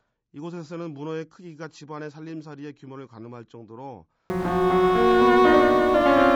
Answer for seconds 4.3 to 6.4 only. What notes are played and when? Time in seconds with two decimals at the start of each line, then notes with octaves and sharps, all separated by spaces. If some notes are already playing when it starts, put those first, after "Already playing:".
Already playing: F3 F#3
4.45 F3 F#4
4.70 F#3
4.95 A#3
5.20 B3
5.45 D#4
5.53 D4
5.59 D#4
5.94 D4 F4
6.06 C#4
6.16 C4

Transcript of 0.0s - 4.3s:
이곳에서는 문어의 크기가 집안의 살림살이의 규모를 가늠할 정도로